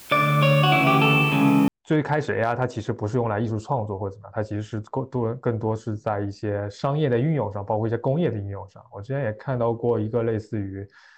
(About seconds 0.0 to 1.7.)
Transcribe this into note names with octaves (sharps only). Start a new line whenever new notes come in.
D2 D3 D5
C#5
F#4
D2 C#3 E3 E4
G4
A4
C#2 C#3 E3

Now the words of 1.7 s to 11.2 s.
最开始 AI 它其实不是用来艺术创作或者怎么样，它其实是更多更多是在一些商业的运用上，包括一些工业的应用上。我之前也看到过一个类似于